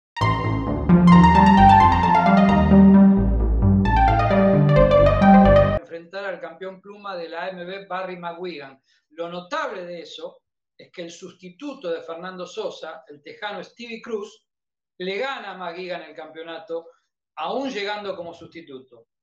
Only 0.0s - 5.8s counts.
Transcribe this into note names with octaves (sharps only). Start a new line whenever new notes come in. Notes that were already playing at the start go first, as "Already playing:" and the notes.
A#5
A1 C6
A1
D2
F3
C6
D#2 A#5
A#5
G3 A5
A#5
G1 G5
A5
F2 C6
A#5
F2 A5
F5
G3 F5
D#5
D#2 A#5
G3
G3
A1
A1
G2
A1 A5
G5
A2 F5
D#5
G3 D5
D3
D5
G1 C5
D5
G1
D#5
G3 G5
C5
G1 D5
D#5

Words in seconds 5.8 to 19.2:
enfrentar al campeón pluma de la AMB, Barry McGuigan. Lo notable de eso es que el sustituto de Fernando Sosa, el tejano Stevie Cruz, le gana a Maguiga en el campeonato, aún llegando como sustituto.